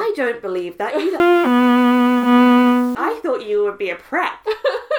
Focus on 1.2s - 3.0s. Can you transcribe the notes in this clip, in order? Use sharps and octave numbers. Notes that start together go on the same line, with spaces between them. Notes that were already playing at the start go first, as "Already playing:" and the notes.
Already playing: F4
B3
B3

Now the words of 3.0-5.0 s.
I thought you would be a prep.